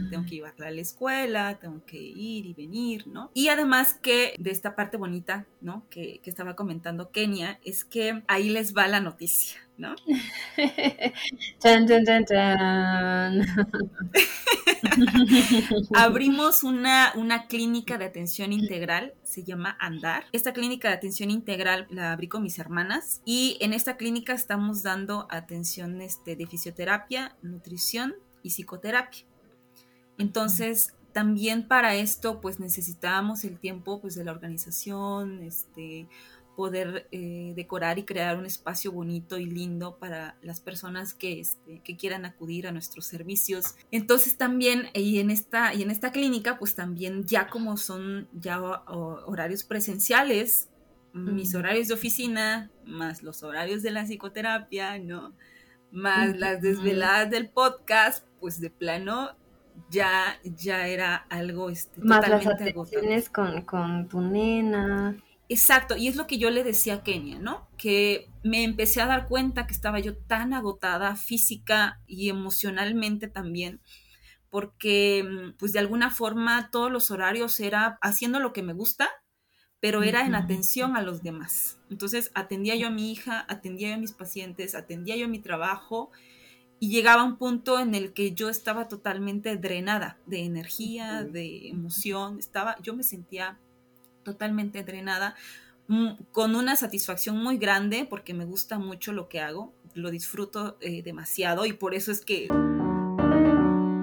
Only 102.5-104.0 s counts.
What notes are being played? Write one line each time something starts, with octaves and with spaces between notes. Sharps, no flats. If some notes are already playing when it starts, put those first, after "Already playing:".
Already playing: D#2 D4
F#3
D#2 D4
D#4
D4
F#3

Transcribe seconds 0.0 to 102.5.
tengo que llevarla a la escuela, tengo que ir y venir, ¿no? Y además que de esta parte bonita, ¿no? Que, que estaba comentando Kenia, es que ahí les va la noticia, ¿no? Abrimos una, una clínica de atención integral, se llama Andar. Esta clínica de atención integral la abrí con mis hermanas y en esta clínica estamos dando atención este, de fisioterapia, nutrición y psicoterapia. Entonces, también para esto, pues necesitábamos el tiempo pues, de la organización, este, poder eh, decorar y crear un espacio bonito y lindo para las personas que, este, que quieran acudir a nuestros servicios. Entonces también, y en, esta, y en esta clínica, pues también ya como son ya horarios presenciales, mis horarios de oficina, más los horarios de la psicoterapia, ¿no? Más las desveladas del podcast, pues de plano ya, ya era algo este, más las atenciones con, con tu nena. Exacto, y es lo que yo le decía a Kenia, ¿no? Que me empecé a dar cuenta que estaba yo tan agotada física y emocionalmente también, porque mm, pues de alguna forma todos los horarios era haciendo lo que me gusta, pero era en atención a los demás. Entonces atendía yo a mi hija, atendía yo a mis pacientes, atendía yo a mi trabajo y llegaba un punto en el que yo estaba totalmente drenada de energía, de emoción, estaba, yo me sentía totalmente drenada, mm, con una satisfacción muy grande porque me gusta mucho lo que hago, lo disfruto eh, demasiado y por eso es que